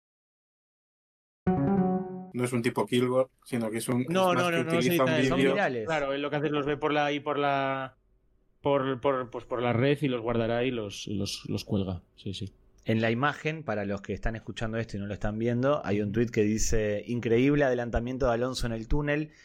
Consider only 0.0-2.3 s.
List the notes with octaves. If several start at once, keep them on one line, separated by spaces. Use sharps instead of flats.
F#3
C#3
G3
F#3